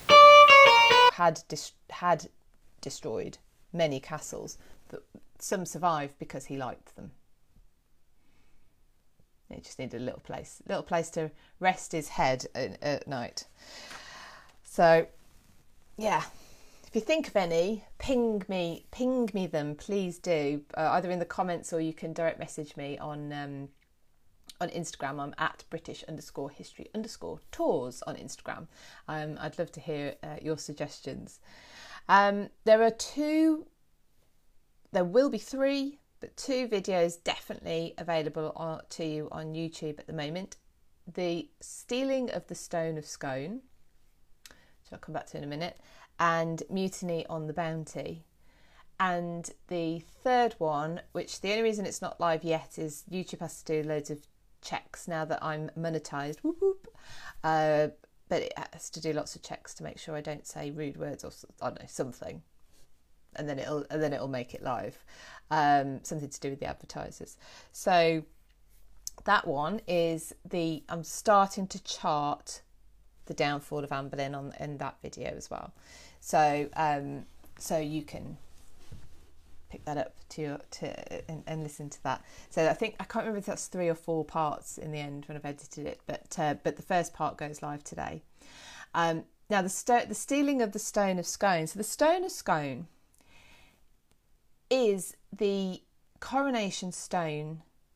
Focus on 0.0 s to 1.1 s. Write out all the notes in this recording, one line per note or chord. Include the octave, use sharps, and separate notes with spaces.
D5
C#5
A#4
B4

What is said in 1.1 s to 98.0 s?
had dis- had destroyed many castles, some survived because he liked them. He just needed a little place, little place to rest his head at, at night. So, yeah, if you think of any, ping me, ping me them, please do, uh, either in the comments or you can direct message me on um, on Instagram. I'm at British underscore history underscore tours on Instagram. Um, I'd love to hear uh, your suggestions. Um, there are two, there will be three, but two videos definitely available on, to you on YouTube at the moment. The Stealing of the Stone of Scone, which I'll come back to in a minute, and Mutiny on the Bounty. And the third one, which the only reason it's not live yet is YouTube has to do loads of checks now that I'm monetized, whoop, whoop, uh, but it has to do lots of checks to make sure I don't say rude words or I don't know something, and then it'll and then it'll make it live, um, something to do with the advertisers. So that one is the I'm starting to chart the downfall of Anne Boleyn on in that video as well. So um, so you can pick that up to to and, and, listen to that. So I think I can't remember if that's three or four parts in the end when I've edited it, but uh, but the first part goes live today. Um, now the sto- the stealing of the stone of Scone. So the stone of Scone is the coronation stone